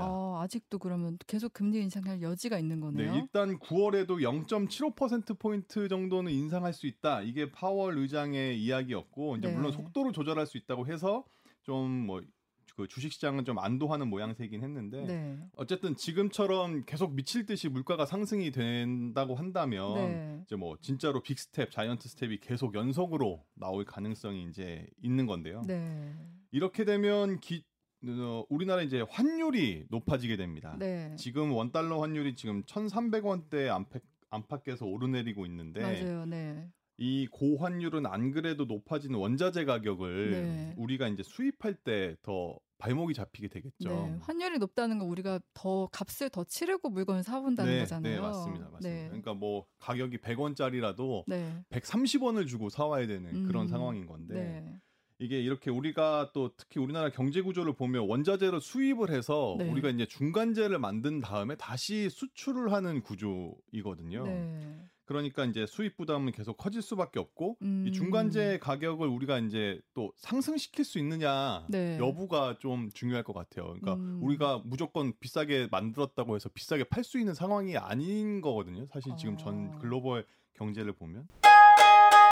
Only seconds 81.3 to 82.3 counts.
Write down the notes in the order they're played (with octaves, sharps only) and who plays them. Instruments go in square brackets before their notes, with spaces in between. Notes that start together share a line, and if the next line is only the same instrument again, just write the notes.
[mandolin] G#4 D#5 G#5
G#4 D#5 G#5
G#4 D#5 G#5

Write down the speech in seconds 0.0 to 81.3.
어, 아직도 그러면 계속 금리 인상할 여지가 있는 네, 거네요. 일단 9월에도 0.75% 포인트 정도는 인상할 수 있다. 이게 파월 의장의 이야기였고 이제 네. 물론 속도를 조절할 수 있다고 해서 좀뭐 그 주식시장은 좀 안도하는 모양새이긴 했는데 네. 어쨌든 지금처럼 계속 미칠 듯이 물가가 상승이 된다고 한다면 네. 이제 뭐 진짜로 빅스텝, 자이언트 스텝이 계속 연속으로 나올 가능성이 이제 있는 건데요. 네. 이렇게 되면 기, 어, 우리나라 이제 환율이 높아지게 됩니다. 네. 지금 원 달러 환율이 지금 1,300원대 안팎, 안팎에서 오르내리고 있는데 맞아요. 네. 이 고환율은 안 그래도 높아지는 원자재 가격을 네. 우리가 이제 수입할 때 더 발목이 잡히게 되겠죠. 네. 환율이 높다는 건 우리가 더 값을 더 치르고 물건을 사본다는 네, 거잖아요. 네, 맞습니다. 맞습니다. 네. 그러니까 뭐 가격이 100원짜리라도 네. 130원을 주고 사와야 되는 그런 음, 상황인 건데 네. 이게 이렇게 우리가 또 특히 우리나라 경제 구조를 보면 원자재로 수입을 해서 네. 우리가 이제 중간재를 만든 다음에 다시 수출을 하는 구조이거든요. 네. 그러니까 이제 수입 부담은 계속 커질 수밖에 없고 음. 이 중간재 가격을 우리가 이제 또 상승시킬 수 있느냐 네. 여부가 좀 중요할 것 같아요. 그러니까 음. 우리가 무조건 비싸게 만들었다고 해서 비싸게 팔 수 있는 상황이 아닌 거거든요. 사실 지금 전 아. 글로벌 경제를 보면.